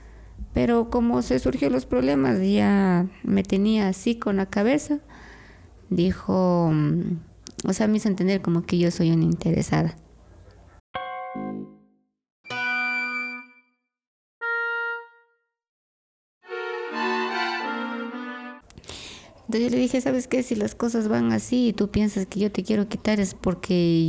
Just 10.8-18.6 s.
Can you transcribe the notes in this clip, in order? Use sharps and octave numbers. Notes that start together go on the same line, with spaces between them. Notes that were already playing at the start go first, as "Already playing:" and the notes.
C5 F#5 C#6
G#1
B3 D7
A#4
F#4 A4 A#4
A#3 D#4 F#4 A5 B5 C6
F4 F#5 G5 A5 B5
A#3 C4 D4 A#4
B3 D4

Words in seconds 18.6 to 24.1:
Entonces yo le dije, ¿sabes qué? Si las cosas van así y tú piensas que yo te quiero quitar es porque